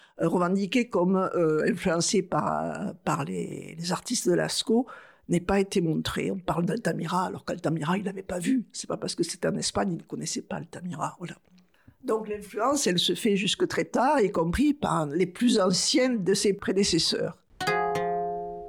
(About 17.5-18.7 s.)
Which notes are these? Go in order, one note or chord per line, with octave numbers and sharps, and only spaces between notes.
F#4
F3 G#4
F3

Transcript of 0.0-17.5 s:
euh, revendiquées comme euh, influencées par, par les, les, artistes de Lascaux n'ait pas été montré. On parle d'Altamira, alors qu'Altamira, il n'avait pas vu. C'est pas parce que c'était en Espagne, il ne connaissait pas Altamira. Voilà. Donc l'influence, elle se fait jusque très tard, y compris par les plus anciennes de ses prédécesseurs.